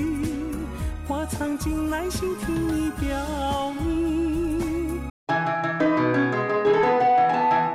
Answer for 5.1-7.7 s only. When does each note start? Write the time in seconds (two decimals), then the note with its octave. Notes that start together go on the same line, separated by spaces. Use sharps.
5.29 E3 G#5
5.46 E3
5.64 E3
5.80 D#4 B4
5.97 B2
6.14 C#4
6.32 G#3
6.49 G#3
6.65 E3 G#4
6.73 A4
6.83 B3 B4
7.00 B3 F#5
7.17 E3
7.29 G#5
7.33 B3 A5
7.51 E3 G#5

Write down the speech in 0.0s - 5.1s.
我曾经耐心听你表明，